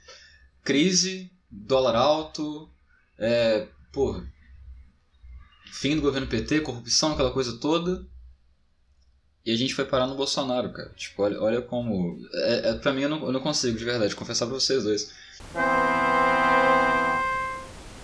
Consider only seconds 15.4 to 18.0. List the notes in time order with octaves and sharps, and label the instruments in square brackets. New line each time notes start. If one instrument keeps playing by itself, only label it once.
[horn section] E3 B3 C4 [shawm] C5